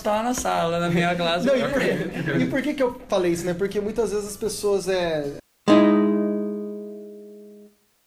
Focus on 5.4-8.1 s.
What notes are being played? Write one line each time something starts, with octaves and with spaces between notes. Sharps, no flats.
G#3 D#4 E4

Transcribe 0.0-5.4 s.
Tava na sala, na minha classe. Não, e, por, e por que que eu falei isso, né? Porque muitas vezes pessoas é.